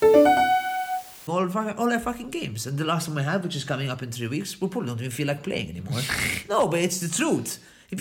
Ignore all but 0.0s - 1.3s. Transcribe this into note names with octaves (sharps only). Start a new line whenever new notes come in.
A4
D4
F#5
F#5